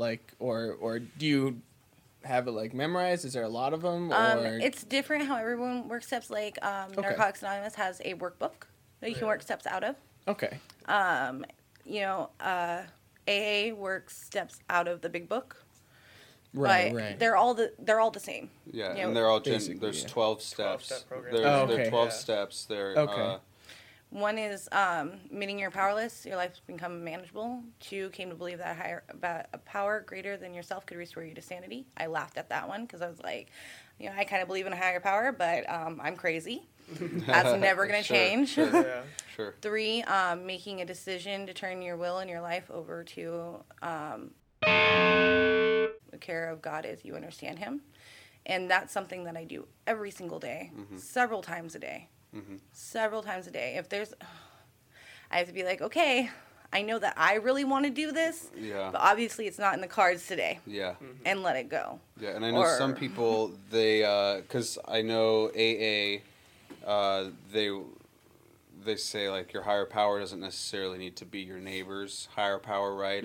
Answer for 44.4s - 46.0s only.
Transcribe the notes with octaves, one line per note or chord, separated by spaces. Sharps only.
A4 D#5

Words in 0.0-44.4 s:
Like, or or do you have it like memorized? Is there a lot of them? Or Um, it's different how everyone works steps. Like um, Okay. Narcotics Anonymous has a workbook that you can work steps out of. okay. Um, you know, uh, AA works steps out of the big book. Right, but right. They're all the they're all the same. Yeah, You know, and they're all gen- Basically, there's yeah. twelve steps. 12-step. There's, Oh, there are twelve Yeah. steps. There. Okay. Uh, One is um, admitting you're powerless, your life's become manageable. Two, came to believe that a higher, about a power greater than yourself could restore you to sanity. I laughed at that one because I was like, you know, I kind of believe in a higher power, but um, I'm crazy. That's never going to Sure, change. sure. yeah. sure. Three, um, making a decision to turn your will and your life over to um,